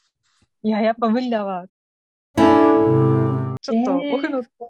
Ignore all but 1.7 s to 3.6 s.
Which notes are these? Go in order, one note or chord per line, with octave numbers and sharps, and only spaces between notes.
A3 C#4 D4 E4
G#1 C3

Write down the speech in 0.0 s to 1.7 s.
いや、やっぱ無理だわ。